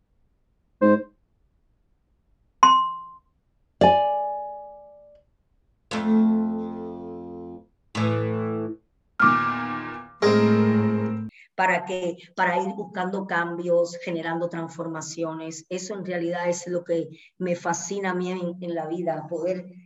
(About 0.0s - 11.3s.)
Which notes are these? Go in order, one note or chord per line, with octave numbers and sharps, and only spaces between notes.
G#2 C5
C6
D5 G#5
F2 A3
A2 E3
E2 A#2 D#3 D6 F6
A2 G#3 C4 A#4